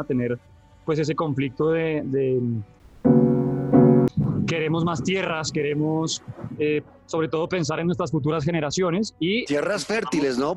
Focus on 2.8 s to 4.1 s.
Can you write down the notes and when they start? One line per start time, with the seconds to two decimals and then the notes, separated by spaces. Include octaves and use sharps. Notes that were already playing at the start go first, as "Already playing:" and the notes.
3.05 D#2 C#3 F#3 B3
3.72 D#2 C#3 F#3 B3